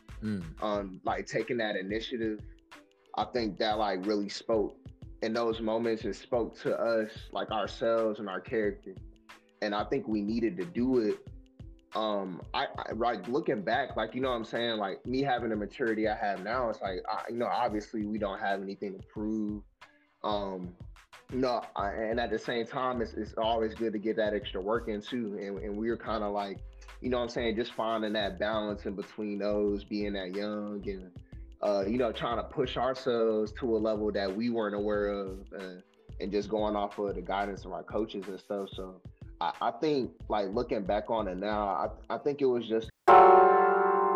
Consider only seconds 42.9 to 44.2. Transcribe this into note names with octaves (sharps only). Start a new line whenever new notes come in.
F#3 G3 F4 A4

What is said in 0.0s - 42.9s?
Mm. Um, like taking that initiative. I think that like really spoke in those moments. It spoke to us, like ourselves and our character. And I think we needed to do it um I, I looking back like you know what i'm saying? Like me having the maturity i have now it's like I, you know obviously we don't have anything to prove. Um no I, and at the same time it's, it's always good to get that extra work in too. And, and we are kind of like you know what I'm saying, just finding that balance in between those, being that young and uh, you know, trying to push ourselves to a level that we weren't aware of and, and just going off of the guidance of our coaches and stuff. So I, I think like looking back on it now, I, I think it was just